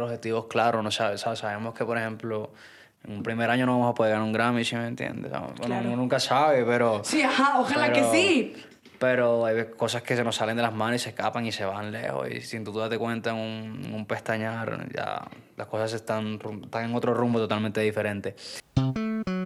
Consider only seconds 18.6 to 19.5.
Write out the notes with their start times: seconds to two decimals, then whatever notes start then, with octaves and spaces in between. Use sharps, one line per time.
18.76 C3
18.96 A3
19.27 F#3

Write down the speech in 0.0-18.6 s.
los objetivos claros, ¿no sabes? ¿Sabes? Sabemos que, por ejemplo, en un primer año no vamos a poder ganar un Grammy, ¿sí me entiendes? Bueno, Claro. uno nunca sabe, pero... Sí, ajá, ojalá pero- que sí. Pero hay cosas que se nos salen de las manos y se escapan y se van lejos. Y sin tú darte cuenta en un, un pestañear, ya las cosas están, están en otro rumbo totalmente diferente.